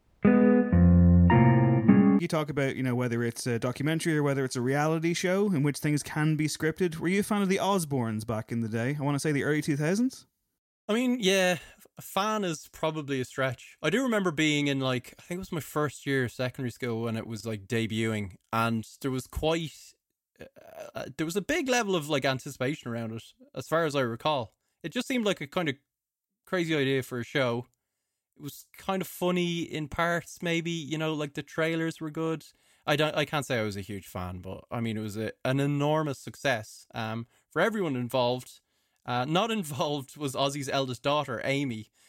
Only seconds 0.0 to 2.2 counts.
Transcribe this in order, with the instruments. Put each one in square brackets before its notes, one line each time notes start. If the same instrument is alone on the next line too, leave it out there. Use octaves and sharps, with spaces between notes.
[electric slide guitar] G#3 B3
F2
A2 C3 A#3 F4 A#5
G3 G#3 C#4